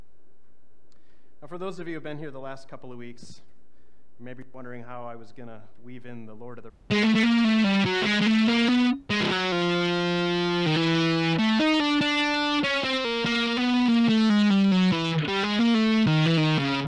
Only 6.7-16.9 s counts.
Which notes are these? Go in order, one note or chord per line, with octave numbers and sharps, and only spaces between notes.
G#3
A3
A3
A#3
A3
G3
F#3
A3
G#3
G#3
A3
A#3
B3
G#3
F3
F#3
F3
D#3
E3
A3
D#4
D4
D4
C#4
C4
A#3
A#3
B3
A#3
A3
G#3
G3
F#3
E3
G3
G#3
A#3
A3
D#3
E3
D#3
C#3